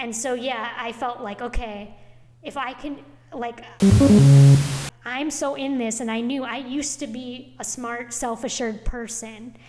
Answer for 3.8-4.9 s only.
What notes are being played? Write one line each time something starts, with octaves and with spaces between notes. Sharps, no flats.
G3
G#2
C#4
G#3
C#3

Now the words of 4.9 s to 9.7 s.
I'm so in this and I knew I used to be a smart, self-assured person